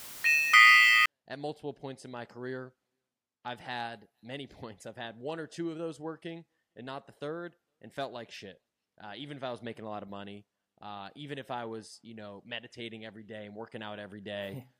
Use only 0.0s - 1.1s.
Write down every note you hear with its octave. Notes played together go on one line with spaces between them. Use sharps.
A#6 D#7 E7
D#6 F#6 B6 C7 D7 G7